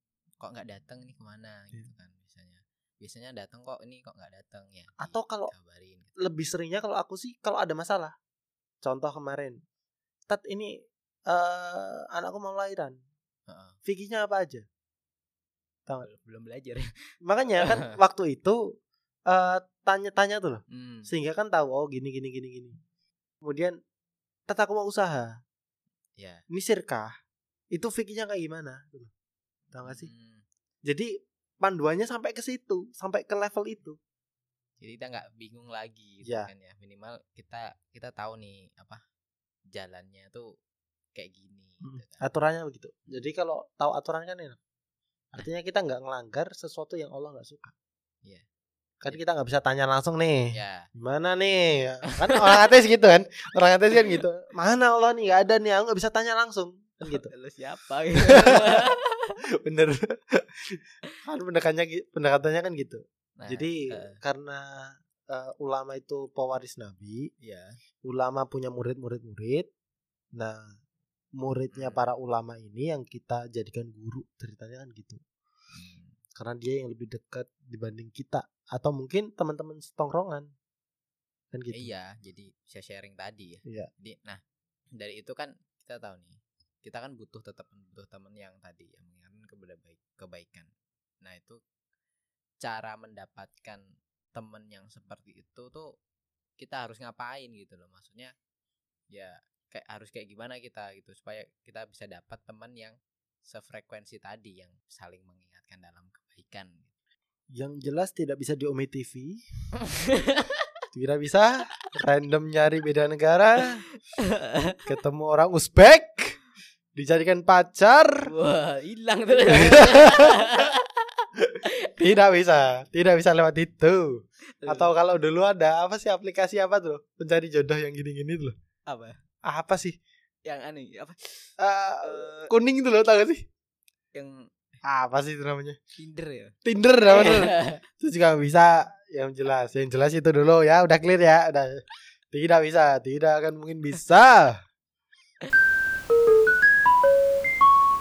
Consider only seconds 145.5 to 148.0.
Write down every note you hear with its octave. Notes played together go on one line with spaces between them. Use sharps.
G6
A#4
A4
F#6
G#6
B5
C#5
C7
C#6